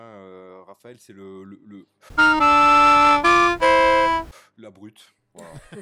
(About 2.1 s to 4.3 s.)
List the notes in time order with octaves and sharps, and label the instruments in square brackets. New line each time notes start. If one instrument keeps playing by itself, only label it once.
[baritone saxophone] D#4 [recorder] F6
[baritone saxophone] D4 [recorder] E6
[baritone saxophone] F4 [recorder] D6
[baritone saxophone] E4 [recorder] C5